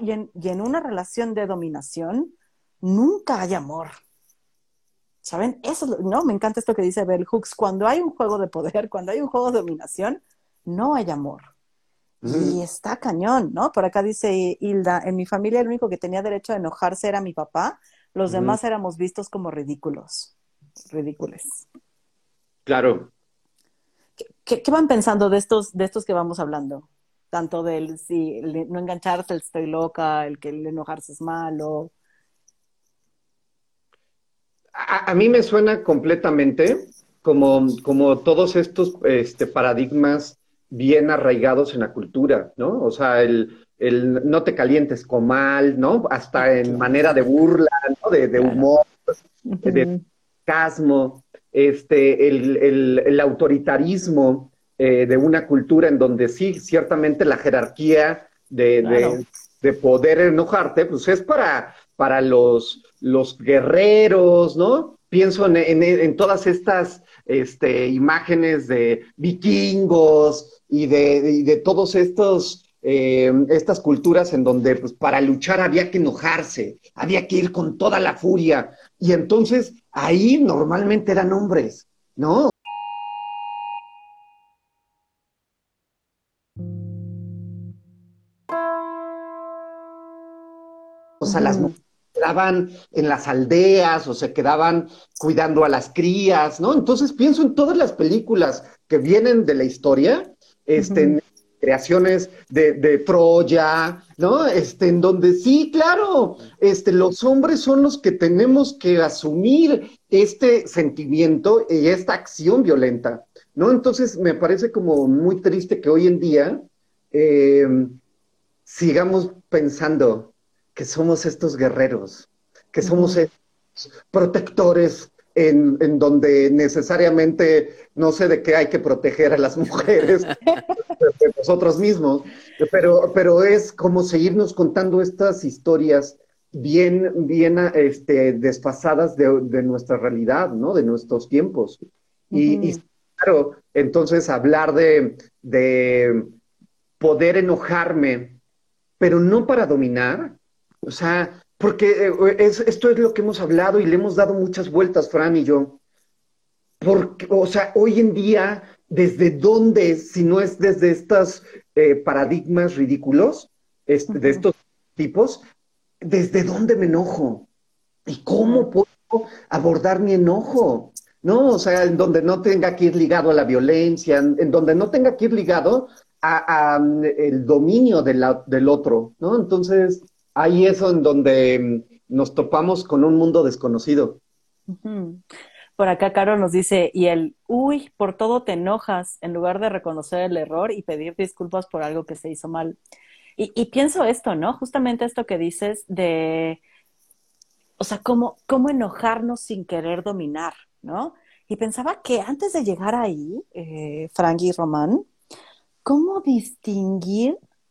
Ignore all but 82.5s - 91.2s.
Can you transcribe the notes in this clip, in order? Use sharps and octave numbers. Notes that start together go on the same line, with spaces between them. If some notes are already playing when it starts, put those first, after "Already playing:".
G#5 A#5
G#2 F3
E4 C6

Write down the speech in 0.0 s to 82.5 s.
Y en, y en una relación de dominación, nunca hay amor. ¿Saben? Eso, ¿no? Me encanta esto que dice Bell Hooks. Cuando hay un juego de poder, cuando hay un juego de dominación, no hay amor. Y está cañón, ¿no? Por acá dice Hilda, en mi familia el único que tenía derecho a enojarse era mi papá, los demás éramos vistos como ridículos, ridículos. Claro. ¿Qué, van pensando de estos, de estos que vamos hablando? Tanto del si no engancharse, el estoy loca, el que el enojarse es malo. A, mí me suena completamente como, como todos estos este, paradigmas bien arraigados en la cultura, ¿no? O sea, el, el no te calientes con mal, ¿no? Hasta en manera de burla, ¿no? De, humor, de casmo, este, el, el, autoritarismo eh, de una cultura en donde sí, ciertamente la jerarquía de, de, poder enojarte, pues es para, para los, los guerreros, ¿no? Pienso en, en, en todas estas este, imágenes de vikingos, y de, de todos estos eh, estas culturas en donde pues, para luchar había que enojarse, había que ir con toda la furia. Y entonces ahí normalmente eran hombres, ¿no?